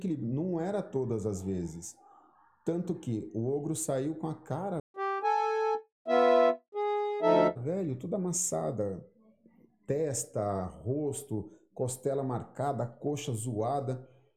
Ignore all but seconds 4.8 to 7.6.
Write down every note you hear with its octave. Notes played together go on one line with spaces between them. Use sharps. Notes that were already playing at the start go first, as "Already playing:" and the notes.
G4
A4 G#5
B3 F4 E5
G#4
D2 F3 D#4 A4 E5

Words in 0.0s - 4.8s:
equilíbrio. Não era todas as vezes. Tanto que o ogro saiu com a cara,